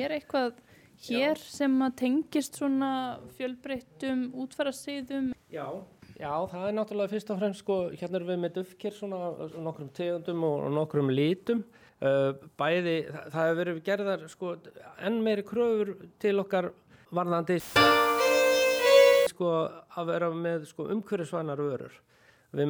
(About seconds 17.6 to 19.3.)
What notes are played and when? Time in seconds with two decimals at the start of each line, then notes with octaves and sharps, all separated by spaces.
17.76 A#3 D4 D5
18.18 C5
18.80 B4 C#5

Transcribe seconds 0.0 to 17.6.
er eitthvað hér Já. sem að tengist svona fjölbreyttum útfærastiðum. Já, Já, það er náttúrulega fyrst og fremst sko, hérna erum við með dufkir svona nokkrum tegundum og nokkrum lítum. Uh, bæði, það, það hefur verið gerðar sko enn meiri kröfur til okkar varðandi